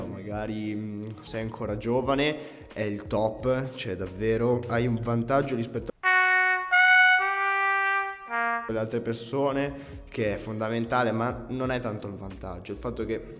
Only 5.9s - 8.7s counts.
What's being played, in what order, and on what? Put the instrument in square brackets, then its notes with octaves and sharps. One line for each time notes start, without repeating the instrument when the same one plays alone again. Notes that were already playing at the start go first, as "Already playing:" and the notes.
[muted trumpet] F#4
F#5
G4
A#3